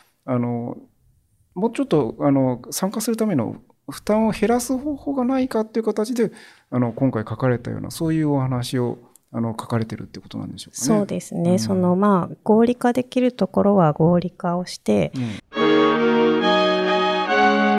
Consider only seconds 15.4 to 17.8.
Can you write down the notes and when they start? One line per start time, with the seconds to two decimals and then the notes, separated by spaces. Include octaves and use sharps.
15.55 D#3 A#3 D#4 G#4 C#5
15.98 F#4 A#4
16.41 F#3 D#4 D#5 G#5
16.85 D#5 G#5
17.27 G#3 C#4 C#5 F#5